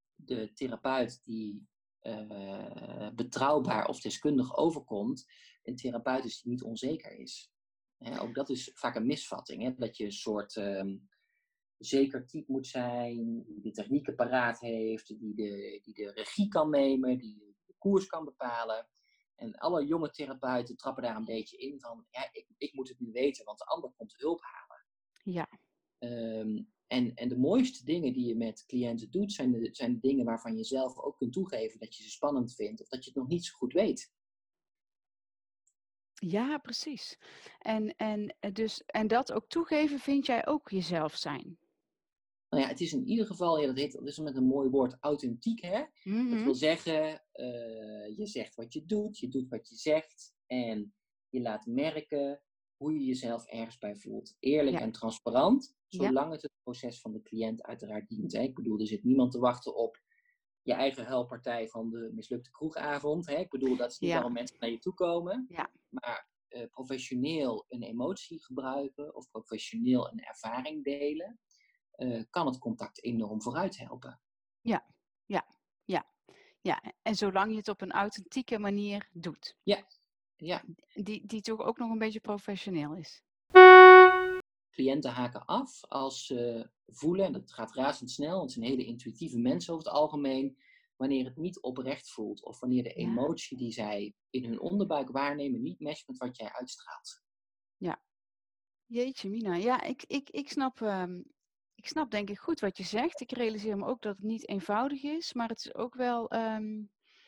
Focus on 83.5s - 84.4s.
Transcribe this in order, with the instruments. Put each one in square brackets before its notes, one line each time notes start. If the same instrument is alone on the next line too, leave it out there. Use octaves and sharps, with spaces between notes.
[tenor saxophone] F#4